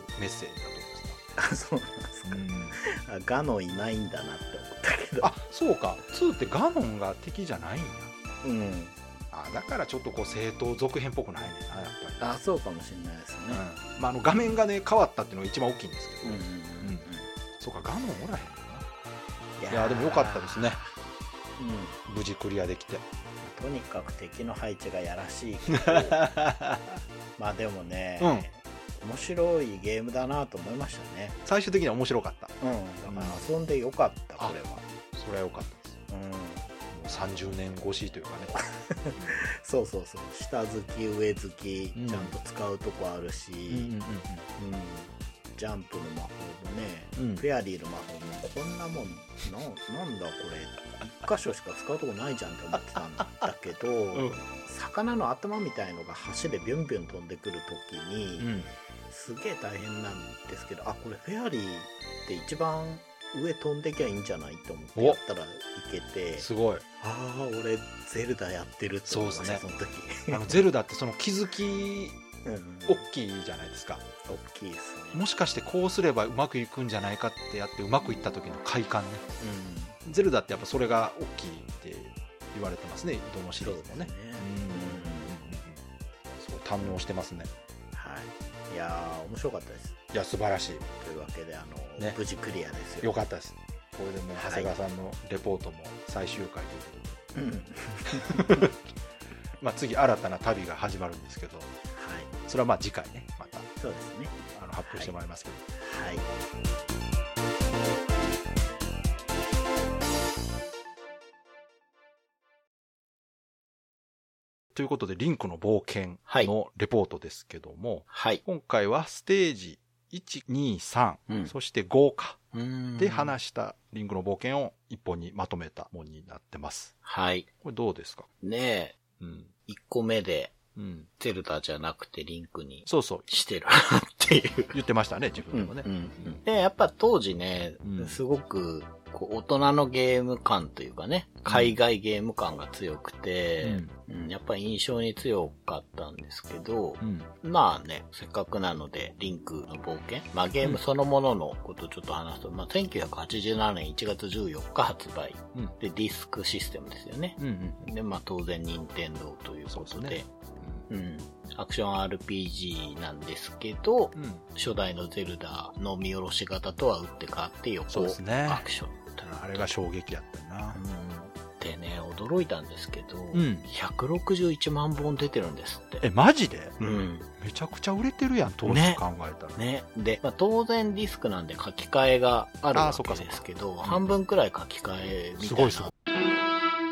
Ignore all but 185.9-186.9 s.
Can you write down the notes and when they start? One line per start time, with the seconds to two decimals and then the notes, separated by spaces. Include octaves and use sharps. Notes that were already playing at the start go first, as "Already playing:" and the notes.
186.08 E4
186.15 F#3
186.22 E4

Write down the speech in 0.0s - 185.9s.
メッセージだあ、そうなんですか。と思います。あガノンいないんだなって思ったけど。あ、そうか。2ってガノンが敵じゃないんや。うん。あ、だからちょっとこう、正当続編っぽくないねんな、やっぱり。あ、そうかもしれないですね。うん。まあ、あの、画面がね、変わったっていうのが一番大きいんですけど。うんうんうんうん。そうか、ガノンおらへんのな。いいや、でもよかったですね。うん。無事クリアできて。とにかく敵の配置がやらしいけどまあでもね、面白いゲームだなと思いましたね。最終的には面白かった。うん。だから遊んでよかった、これは。それはよかったです。うん。もう30年越しというかね。そうそうそう。下付き、上付き、うんちゃんと使うとこあるし、うんうんうんうんジャンプの魔法もね、うんフェアリーの魔法もこんなもんななんだこれ一箇所しか使うとこないじゃんって思ってたんだけど、うん。魚の頭みたいのが橋でビュンビュン飛んでくる時に、うん。すげえ大変なんですけどあこれフェアリーって一番上飛んできゃいいんじゃないと思ってやったらいけてすごい。ああ俺ゼルダやってるって思いましたそ,、の時あの、ゼルダってその気づき、大きいじゃないですか。大きいですねもしかしてこうすればうまくいくんじゃないかってやってうまくいった時の快感ね。うんゼルダってやっぱそれが大きいって言われてますね。どのシリーズもね。そうですごい堪能してますね。はい。いやー、面白かったです。いや、素晴らしい。というわけで、あの、ね無事クリアですよ。よかったです。これでも長谷川さんのレポートも最終回ということで。うん。はい。まあ次新たな旅が始まるんですけど、それはまあ次回ね、またそうですね。あの発表してもらいますけど。はい。ということで、リンクの冒険はいのレポートですけども、はい。今回はステージ 1、2、3、うんそして5か。うんで話したリンクの冒険を一本にまとめたものになってます。はい。これどうですか？ねうん。え、1個目で、うん。ゼルダじゃなくてリンクにそうそう。してるなっていう。言ってましたね、自分でもね。うんうんで、やっぱ当時ね、うんすごく、こう、大人のゲーム感というかね、海外ゲーム感が強くて、うんやっぱ印象に強かったんですけど、うん。まあね、せっかくなので、リンクの冒険。まあゲームそのもののことをちょっと話すと、まあ1987年1月14日発売。うん。で、ディスクシステムですよね。うん。うん。で、まあ当然任天堂ということで、そうん。アクション RPG なんですけど、うん。初代のゼルダの見下ろし型とは打って変わって横アクションったなあれが衝撃やったなう。ん。でね、驚いたんですけど、ん 161万本出てるんですって。え、マジで？うん。めちゃくちゃ売れてるやん、当時ね考えたら。ね。で、まあ、当然ディスクなんで書き換えがあるわけですけど、半分くらい書き換えみたいなんで